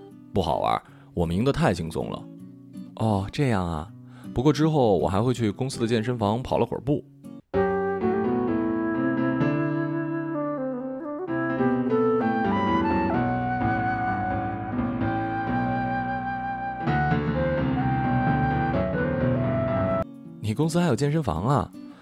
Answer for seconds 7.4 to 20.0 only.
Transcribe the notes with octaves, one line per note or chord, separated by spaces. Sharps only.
F#2 F#3 G4
A2 A3 F#4
G4
B2 B3 F#4
A2 A3 E4
C3 C4
C3 C4
D3 D4
D4
C4
B3
C4
E4
D4
F#4
C3 C4 E4
C4
B2 B3 G4
G4
B2 B3 A4
A2 A3 G5
G2 G3
F#3 B5
E2 E3
A5
F#2 F#3
E5
B1 B2 F#5
A1 A2
G2
A1 A2
B2
A1 A2
A1 A2 G5
B1 B2
E3
D2 D3 F#5
D2 D3
D3
E2 E3 C5
C2 C3
F#5
C2 C3 G5
B1 B2
D2 D3
E2 E3
F#2 F#3 E5
E2 D3 E3 B4
C5
A2
B1 B2
E5
G2
G2
F#2